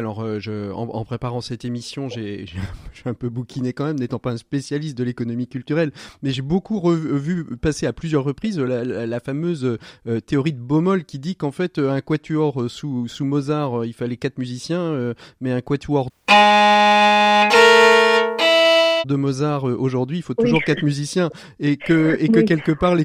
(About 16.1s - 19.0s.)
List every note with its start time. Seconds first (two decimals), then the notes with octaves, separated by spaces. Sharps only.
16.28 G#3
17.50 A3 A#4
18.38 E4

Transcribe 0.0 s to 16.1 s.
Alors, euh, je, en, préparant cette émission, j'ai un peu bouquiné quand même, n'étant pas un spécialiste de l'économie culturelle, mais j'ai beaucoup vu passer à plusieurs reprises la, fameuse euh, théorie de Baumol qui dit qu'en fait, un quatuor sous, sous Mozart, il fallait quatre musiciens, mais un quatuor